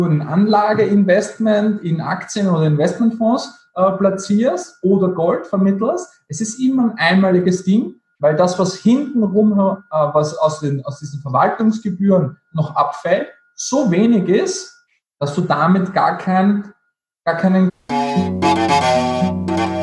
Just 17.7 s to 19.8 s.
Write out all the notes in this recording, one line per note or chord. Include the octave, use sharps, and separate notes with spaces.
C#3 B3
F#2
C#3 E4
A2
C#3 E3
B2
B3
F#2
B2 E4
A2
B2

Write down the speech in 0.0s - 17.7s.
ein Anlageinvestment in Aktien oder Investmentfonds äh, platzierst oder Gold vermittelst. Es ist immer ein einmaliges Ding weil das, was hintenrum, äh, was aus, den, aus diesen Verwaltungsgebühren noch abfällt, so wenig ist, dass du damit gar, kein, gar keinen